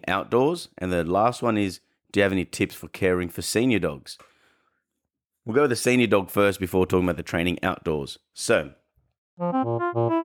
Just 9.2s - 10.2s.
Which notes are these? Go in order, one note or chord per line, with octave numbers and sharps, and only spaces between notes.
F3
C4
A#2
F4
A#2
E4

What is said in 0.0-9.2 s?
outdoors? And the last one is do you have any tips for caring for senior dogs? we'll go with the senior dog first before talking about the training outdoors. So,